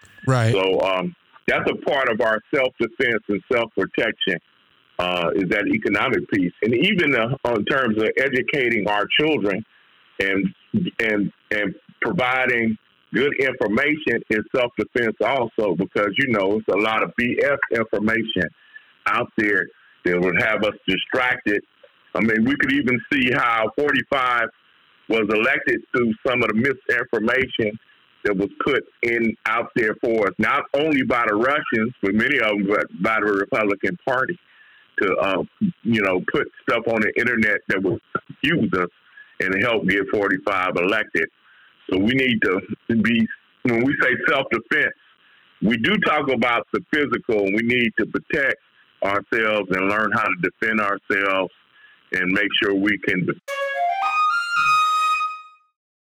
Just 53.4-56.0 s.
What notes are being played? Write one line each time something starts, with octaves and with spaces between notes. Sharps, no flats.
C#5
C#5
F5
G5
D#6
F6
D#6